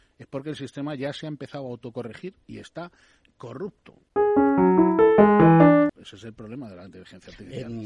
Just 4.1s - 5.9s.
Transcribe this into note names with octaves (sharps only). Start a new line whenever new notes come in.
G#4
C#4
F#3
E4
A4
G#3
E3
D4